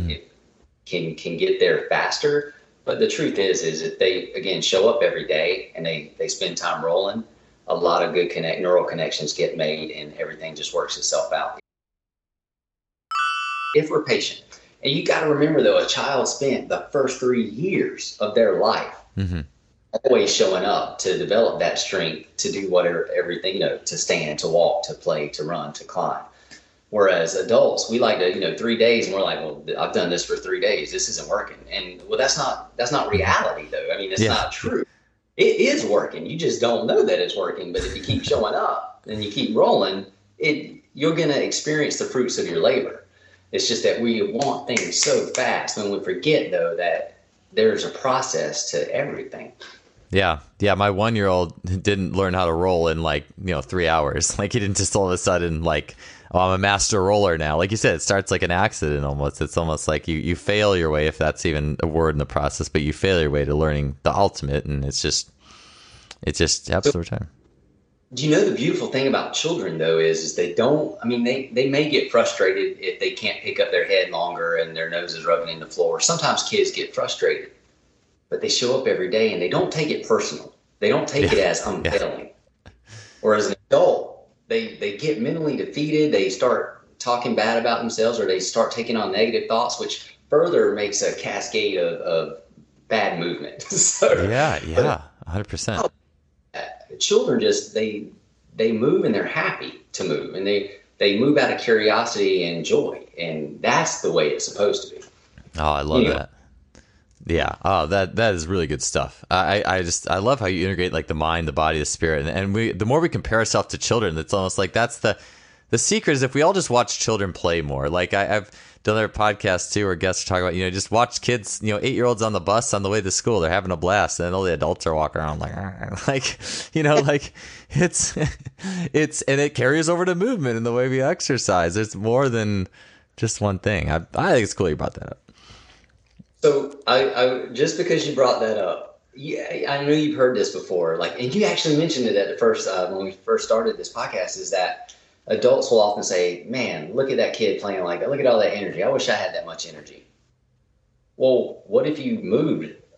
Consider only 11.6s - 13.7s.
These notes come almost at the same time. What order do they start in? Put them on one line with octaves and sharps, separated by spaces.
E6 D6 F#6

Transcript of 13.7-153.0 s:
if we're patient. And you got to remember, though, a child spent the first three years of their life mm-hmm. always showing up to develop that strength to do whatever, everything, you know, to stand, to walk, to play, to run, to climb. Whereas adults, we like to, you know, three days, and we're like, well, I've done this for three days. This isn't working. And well, that's not that's not reality, though. I mean, it's yeah. not true. It is working. You just don't know that it's working. But if you keep showing up and you keep rolling, it you're going to experience the fruits of your labor. It's just that we want things so fast, and we forget though that there's a process to everything. Yeah, yeah. My one year old didn't learn how to roll in like you know three hours. Like he didn't just all of a sudden like, oh, I'm a master roller now. Like you said, it starts like an accident almost. It's almost like you you fail your way, if that's even a word in the process, but you fail your way to learning the ultimate, and it's just it just happens over time do you know the beautiful thing about children though is, is they don't i mean they, they may get frustrated if they can't pick up their head longer and their nose is rubbing in the floor sometimes kids get frustrated but they show up every day and they don't take it personal they don't take yeah. it as i'm failing or as an adult they they get mentally defeated they start talking bad about themselves or they start taking on negative thoughts which further makes a cascade of, of bad movement. So, yeah yeah 100% children just they they move and they're happy to move and they they move out of curiosity and joy and that's the way it's supposed to be. Oh i love you that. know? Yeah. Oh that that is really good stuff. I i just i love how you integrate like the mind the body the spirit and, and we the more we compare ourselves to children it's almost like that's the the secret is if we all just watch children play more. Like I, i've done other podcasts too where guests talking about you know just watch kids you know eight year olds on the bus on the way to school. They're having a blast and all the adults are walking around like like you know like it's it's and it carries over to movement and the way we exercise. It's more than just one thing. I, I think it's cool you brought that up so I, I just because you brought that up yeah i know you've heard this before like and you actually mentioned it at the first uh, when we first started this podcast is that adults will often say, "Man, look at that kid playing like that. Look at all that energy. I wish I had that much energy." Well, what if you moved